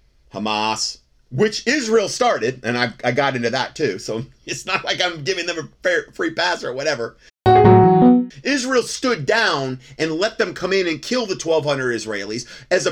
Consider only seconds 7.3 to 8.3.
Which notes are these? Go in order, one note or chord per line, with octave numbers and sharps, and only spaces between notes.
A2 F#4
G#4
A2 F#3 F#4
E3
B3